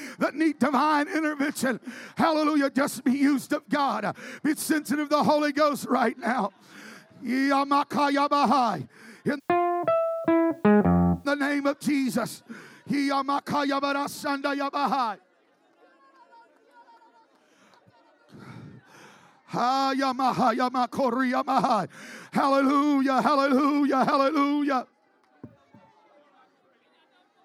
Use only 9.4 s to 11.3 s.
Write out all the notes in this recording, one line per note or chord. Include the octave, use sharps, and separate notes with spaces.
F4
E5
E4
G#3
F2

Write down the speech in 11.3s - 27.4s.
the name of Jesus. Hallelujah, hallelujah, hallelujah.